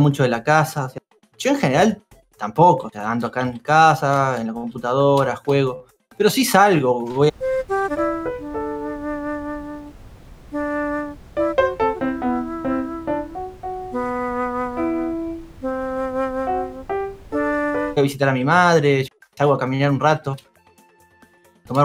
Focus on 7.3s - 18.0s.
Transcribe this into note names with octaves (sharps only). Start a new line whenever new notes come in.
C5
G4
D4
E4 D5
B4
D4
A4
D4
E4 D5
F#4 C5
C4 A4
F#4
C4 E4
B3
C4
D4
F#4
F#4
B3
E4
C4
F#4
G4
D4 A4
B4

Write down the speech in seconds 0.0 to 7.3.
mucho de la casa. o sea, yo en general tampoco, o sea, ando acá en casa, en la computadora, juego. Pero sí salgo, voy